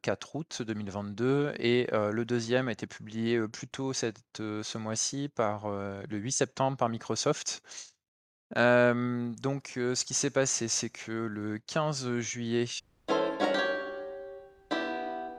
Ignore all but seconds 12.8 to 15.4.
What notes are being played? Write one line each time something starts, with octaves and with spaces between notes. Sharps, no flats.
E3 C#4 A4 C5
C#4 F#4 A#4 E5 A#5
G4 C#5
B3 E4 G4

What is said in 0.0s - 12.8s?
4 août 2022. Et le deuxième a été publié plus tôt ce mois-ci, par le 8 septembre, par Microsoft. Euh, donc, euh, ce qui s'est passé, c'est que le 15 juillet